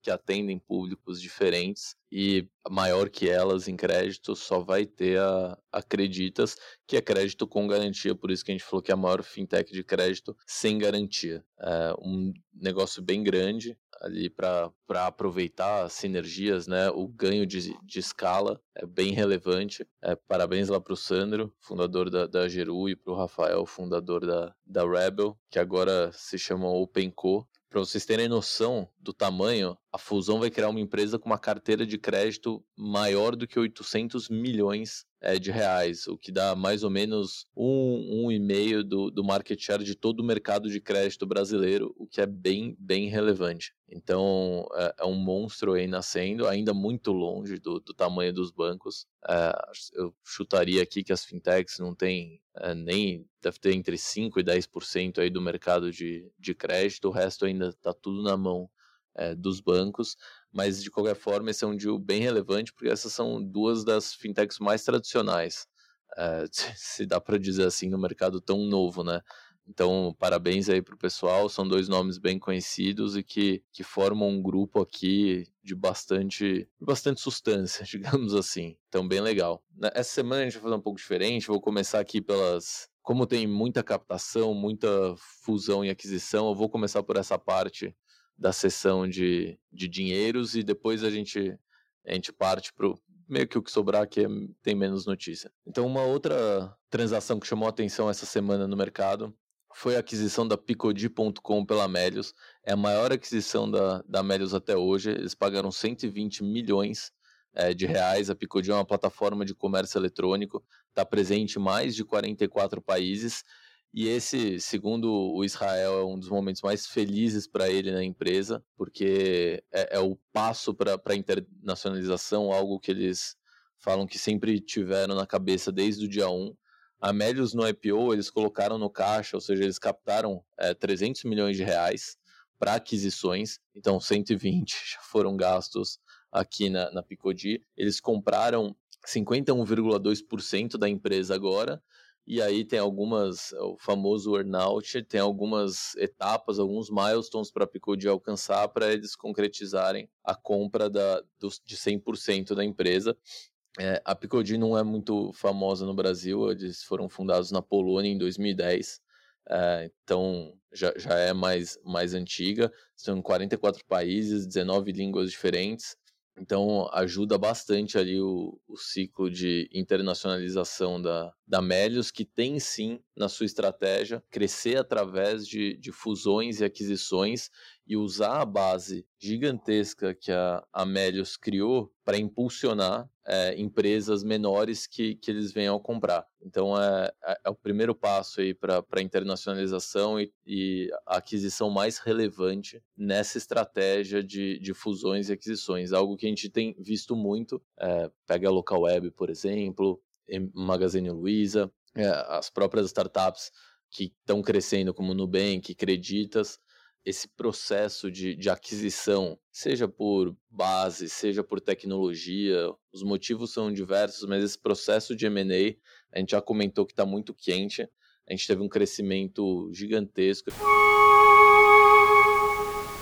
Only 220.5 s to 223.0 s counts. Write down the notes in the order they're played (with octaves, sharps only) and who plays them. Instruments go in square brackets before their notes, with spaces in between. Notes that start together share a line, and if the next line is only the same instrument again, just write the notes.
[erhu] G#4 [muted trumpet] C#6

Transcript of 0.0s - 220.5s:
que atendem públicos diferentes e maior que elas em crédito só vai ter a Acreditas, que é crédito com garantia, por isso que a gente falou que é a maior fintech de crédito sem garantia. É um negócio bem grande ali para aproveitar as sinergias, né? O ganho de, de escala é bem relevante. É, parabéns lá para o Sandro, fundador da, da Geru, e para o Rafael, fundador da, da Rebel, que agora se chama OpenCo. Para vocês terem noção do tamanho, a fusão vai criar uma empresa com uma carteira de crédito maior do que 800 milhões é, de reais, o que dá mais ou menos um, um e meio do, do market share de todo o mercado de crédito brasileiro, o que é bem, bem relevante. Então é, é um monstro aí nascendo, ainda muito longe do, do tamanho dos bancos. É, eu chutaria aqui que as fintechs não têm é, nem deve ter entre 5 e 10% aí do mercado de, de crédito, o resto ainda está tudo na mão é, dos bancos, mas de qualquer forma esse é um deal bem relevante porque essas são duas das fintechs mais tradicionais, é, se dá para dizer assim, no mercado tão novo, né? Então, parabéns aí pro pessoal, são dois nomes bem conhecidos e que, que formam um grupo aqui de bastante, de bastante substância, digamos assim. Então, bem legal. Essa semana a gente vai fazer um pouco diferente, vou começar aqui pelas... Como tem muita captação, muita fusão e aquisição, eu vou começar por essa parte da sessão de, de dinheiros e depois a gente, a gente parte para meio que o que sobrar que é, tem menos notícia. Então uma outra transação que chamou atenção essa semana no mercado foi a aquisição da Picodi.com pela Melius. É a maior aquisição da, da Melius até hoje. Eles pagaram 120 milhões é, de reais. A Picodi é uma plataforma de comércio eletrônico, está presente em mais de 44 países e esse, segundo o Israel, é um dos momentos mais felizes para ele na empresa, porque é, é o passo para a internacionalização, algo que eles falam que sempre tiveram na cabeça desde o dia 1. A Melius no IPO, eles colocaram no caixa, ou seja, eles captaram é, 300 milhões de reais para aquisições, então 120 já foram gastos aqui na, na Picodi. Eles compraram 51,2% da empresa agora, e aí tem algumas, o famoso earnout, tem algumas etapas, alguns milestones para a Picode alcançar para eles concretizarem a compra da, dos, de 100% da empresa. É, a Picodi não é muito famosa no Brasil, eles foram fundados na Polônia em 2010, é, então já, já é mais, mais antiga, em 44 países, 19 línguas diferentes, então ajuda bastante ali o, o ciclo de internacionalização da, da Melius, que tem sim na sua estratégia crescer através de, de fusões e aquisições e usar a base gigantesca que a, a criou para impulsionar é, empresas menores que, que eles venham comprar. Então é, é, é o primeiro passo aí para a internacionalização e, e, a aquisição mais relevante nessa estratégia de, de fusões e aquisições. Algo que a gente tem visto muito. É, pega a Local Web, por exemplo, Magazine Luiza, é, as próprias startups que estão crescendo como Nubank, Creditas, esse processo de, de aquisição, seja por base, seja por tecnologia, os motivos são diversos, mas esse processo de M&A, a gente já comentou que está muito quente, a gente teve um crescimento gigantesco,